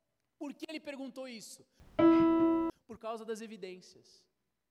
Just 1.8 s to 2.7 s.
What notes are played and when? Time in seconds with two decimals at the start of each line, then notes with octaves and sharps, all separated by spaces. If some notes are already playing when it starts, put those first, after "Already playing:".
1.99 B3 E4
2.20 F#3
2.40 E4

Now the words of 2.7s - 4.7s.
Por causa das evidências.